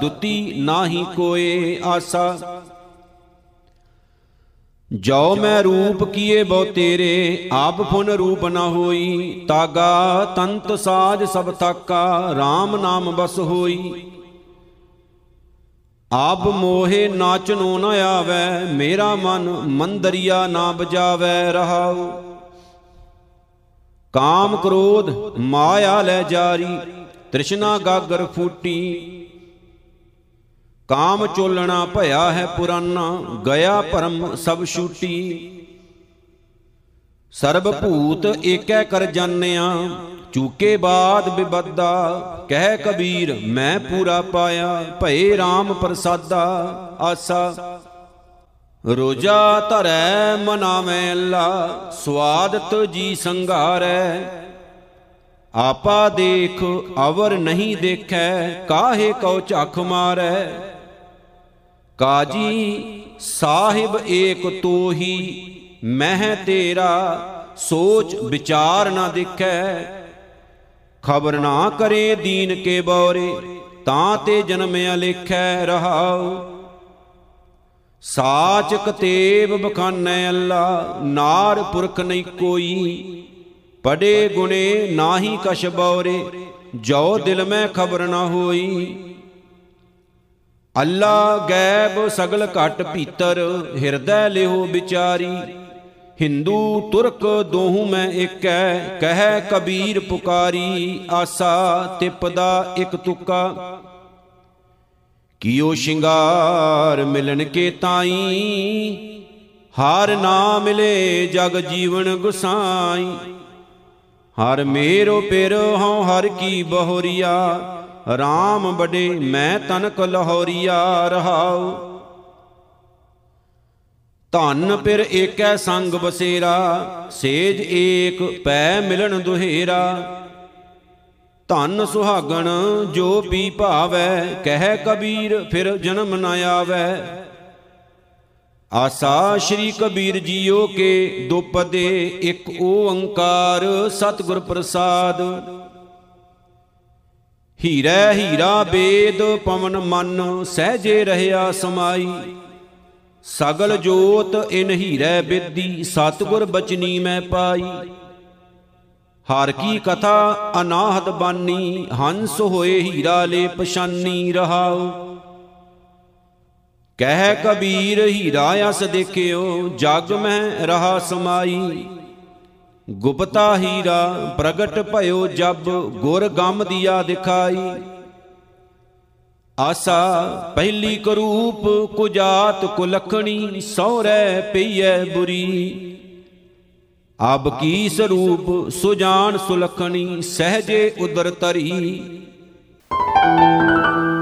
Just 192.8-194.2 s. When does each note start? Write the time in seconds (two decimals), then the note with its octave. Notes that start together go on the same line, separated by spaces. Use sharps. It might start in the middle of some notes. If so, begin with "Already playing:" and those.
192.91 C6
193.00 B5
193.08 A5
193.15 G5
193.23 E3 F#5
193.38 A5
193.41 E3 G5
193.60 A2 G6
193.68 F#6
193.76 E3 E6
193.84 D6 F#6
193.96 E3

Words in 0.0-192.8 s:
ਦੁੱਤੀ ਨਾਹੀ ਕੋਏ ਆਸਾ। ਜੋ ਮੈਂ ਰੂਪ ਕੀਏ ਬਹੁ ਤੇਰੇ, ਆਪ ਫੁਨ ਰੂਪ ਨ ਹੋਈ। ਤਾਗਾ ਤੰਤ ਸਾਜ ਸਭ ਥਾਕਾ RAM ਨਾਮ ਬਸ ਹੋਈ। ਆਪ ਮੋਹੇ ਨਾਚਨੋ ਨ ਆਵੈ, ਮੇਰਾ ਮਨ ਮੰਦਰੀਆ ਨਾ ਬਜਾਵੈ ਰਹਾਉ। ਕਾਮ ਕ੍ਰੋਧ ਮਾਇਆ ਲੈ ਜਾਰੀ, ਤ੍ਰਿਸ਼ਨਾ ਗਾਗਰ ਫੂਟੀ। ਕਾਮ ਚੋਲਣਾ ਭਇਆ ਹੈ ਪੁਰਾਨਾ, ਗਿਆ ਭਰਮ ਸਭ ਛੂਟੀ। ਸਰਬ ਭੂਤ ਏਕੈ ਕਰ ਜਾਣਿਆ, ਚੂਕੇ ਬਾਦ ਬਿਬਦਾ, ਕਹਿ ਕਬੀਰ, ਮੈਂ ਪੂਰਾ ਪਾਇਆ, ਭਏ RAM ਪ੍ਰਸਾਦਾ, ਆਸਾ। ਰੋਜਾ ਧਰੈ ਮਨਾਵੇਂ ਅੱਲਾ, ਸਵਾਦਤ ਜੀ ਸੰਘਾਰੈ। ਆਪਾ ਦੇਖ, ਅਵਰ ਨਹੀਂ ਦੇਖੈ, ਕਾਹੇ ਕਉ ਝਖ ਮਾਰੈ। ਕਾਜੀ ਸਾਹਿਬ ਏਕ ਤੋਹੀ, ਮਹਿ ਤੇਰਾ ਸੋਚ ਵਿਚਾਰ ਨਾ ਦੇਖੈ। ਖਬਰ ਨਾ ਕਰੇ ਦੀਨ ਕੇ ਬੌਰੇ, ਤਾਂ ਤੇ ਜਨਮਿਆ ਲਿਖੈ ਰਹਾਉ। ਸਾਚ ਕਤੇਬ ਬਖਾਨੈ ਅੱਲਾ, ਨਾਰ ਪੁਰਖ ਨਹੀਂ ਕੋਈ। ਪੜੇ ਗੁਣੇ ਨਾਹੀ ਕਛ ਬੌਰੇ, ਜੋ ਦਿਲ ਮੈਂ ਖਬਰ ਨਾ ਹੋਈ। ਅੱਲਾ ਗੈਬ ਸਗਲ ਘਟ ਭੀਤਰ, ਹਿਰਦੈ ਲਿਓ ਵਿਚਾਰੀ। ਹਿੰਦੂ, ਤੁਰਕ ਦੋਹੂ ਮੈਂ ਏਕੈ, ਕਹਿ ਕਬੀਰ ਪੁਕਾਰੀ, ਆਸਾ ਤਿਪਦਾ ਇਕ ਤੁਕਾ। ਕੀਓ ਸ਼ਿੰਗਾਰ ਮਿਲਣ ਕੇ ਤਾਈ, ਹਰ ਨਾ ਮਿਲੇ ਜਗ ਜੀਵਨ ਗੁਸਾਈ। ਹਰ ਮੇਰੋ ਪਿਰ ਹਉ ਹਰ ਕੀ ਬਹੋਰੀਆ RAM ਬੜੇ, ਮੈਂ ਤਨਕ ਲਹੋਰੀਆ ਰਹਾਉ। ਧਨ ਪਿਰ ਏਕੈ ਸੰਗ ਬਸੇਰਾ ਸੇਜ ਏਕ ਪੈ ਮਿਲਣ ਦੁਹੇਰਾ। ਧਨ ਸੁਹਾਗਣ ਜੋ ਪੀ ਭਾਵੈ, ਕਹਿ ਕਬੀਰ ਫਿਰ ਜਨਮ ਨ ਆਵੈ। ਆਸਾ ਸ਼੍ਰੀ ਕਬੀਰ ਜੀਓ ਕੇ ਦੁਪਦੇ ਇੱਕ ਓੰਕਾਰ ਸਤਿਗੁਰ ਪ੍ਰਸਾਦ। ਹੀਰੇ ਹੀਰਾ ਬੇਦ ਪਵਨ ਮਨ, ਸਹਜੇ ਰਹਿਆ ਸਮਾਈ। ਸਗਲ ਜੋਤ ਇਨ ਹੀਰੇ ਬਿੱਦੀ, ਸਤਿਗੁਰ ਬਚਨੀ ਮੈਂ ਪਾਈ। ਹਰ ਕੀ ਕਥਾ ਅਨਾਹਤ ਬਾਨੀ, ਹੰਸ ਹੋਏ ਹੀਰਾ ਲੈ ਪਛਾਨੀ ਰਹਾਉ। ਕਹਿ ਕਬੀਰ ਹੀਰਾ ਅਸ ਦੇਖਿਓ, ਜਗ ਮੈਂ ਰਹਾ ਸਮਾਈ। ਗੁਪਤਾ ਹੀਰਾ, ਪ੍ਰਗਟ ਭਇਓ ਜਬ, ਗੁਰ ਗਮ ਦਿਆ ਦਿਖਾਈ। ਆਸਾ ਪਹਿਲੀ ਕਰੂਪ, ਕੁਜਾਤ ਕੁਲਖਣੀ ਸੌਰੈ ਪਈਐ ਬੁਰੀ। ਅਬ ਕੀ ਸਰੂਪ, ਸੁਜਾਨ ਸੁਲਖਣੀ, ਸਹਜੇ ਉਦਰ ਤਰੀ।